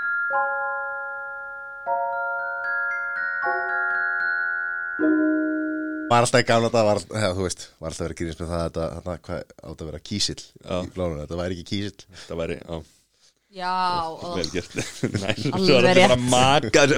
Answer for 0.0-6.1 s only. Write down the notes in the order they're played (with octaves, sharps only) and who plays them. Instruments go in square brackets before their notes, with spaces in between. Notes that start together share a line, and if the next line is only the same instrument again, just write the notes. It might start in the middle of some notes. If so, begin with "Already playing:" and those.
Already playing: [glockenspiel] F6 G#6
[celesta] C#5 G#5 C6
C#5 F5 A#5
[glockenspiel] F6
F#6
F6 G#6
G#6 C7
F#6 A#6
[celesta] F#4 C5 F5 G#5 C#6 [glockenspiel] F#6 A#6
[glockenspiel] F6 G#6
G#6
F#6
F#6
[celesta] D#4 F#4 A#4 D#5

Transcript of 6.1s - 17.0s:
var alltaf í gamla dag var, ja, þú veist, var alltaf verið grínst með það að þetta, þarna, hvað átt að vera kísill Já. í blálónu, þetta væri ekki kísill. Það væri, já, Já, vel gert. Næ, Alveg svo er þetta bara rétt. maka sér